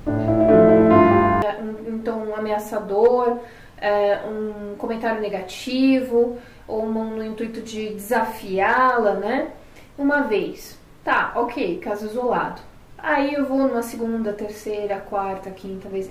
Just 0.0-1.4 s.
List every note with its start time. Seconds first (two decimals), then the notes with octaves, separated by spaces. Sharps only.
0.06 A2 D4
0.28 E4
0.40 E4
0.48 F3 A3 D4
0.69 E4
0.90 G2 F4
1.11 G4